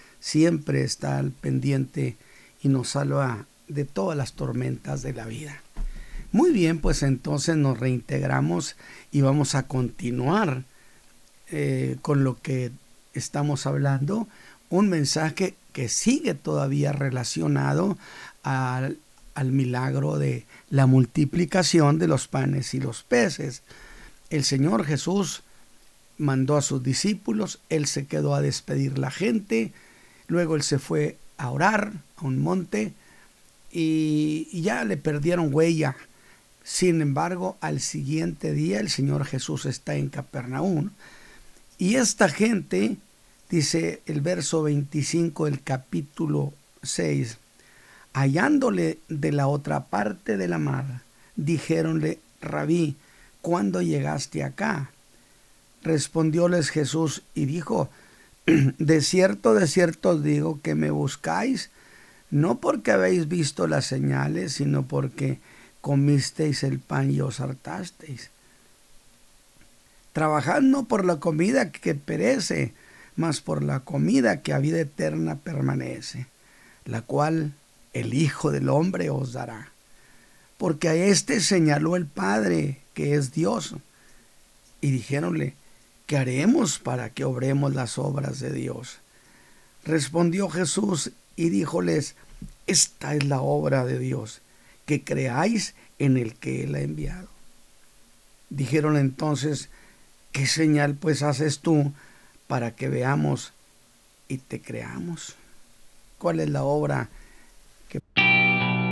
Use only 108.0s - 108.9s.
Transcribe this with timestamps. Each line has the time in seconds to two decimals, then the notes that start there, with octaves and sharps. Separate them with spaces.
108.17 B1 B2 G4
108.60 B1 B2